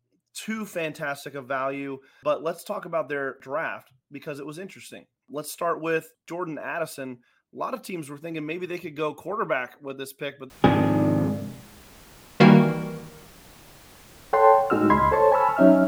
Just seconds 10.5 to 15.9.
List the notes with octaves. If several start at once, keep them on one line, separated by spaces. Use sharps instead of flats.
G#2 C3 D#3 F3 D4 G#4
D#3 E3 G3 A#3 F#4 A#4
A4 C#5 F#5 G5 A5 C6
A2 G#3 D#4 F#4 E6 F6
C#2 D#5 B5 C6 G#6
A4 C5 C#5 A5 C#6
G#5 A5 B5 C#6 E6 F6
F#3 C#4 D#4 E5 F6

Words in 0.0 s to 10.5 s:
too fantastic of value. But let's talk about their draft because it was interesting. Let's start with Jordan Addison. A lot of teams were thinking maybe they could go quarterback with this pick, but